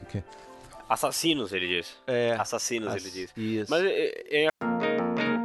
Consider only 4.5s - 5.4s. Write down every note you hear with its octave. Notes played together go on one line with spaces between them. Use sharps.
F2 A#3
C#3 G#3 D#4 A#4
F2
C#3 G#3 D#4 A#4
A#3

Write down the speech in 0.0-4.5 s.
o que. Assassinos, ele diz. É. Assassinos, Ass... ele diz. Isso. Mas eu, eu,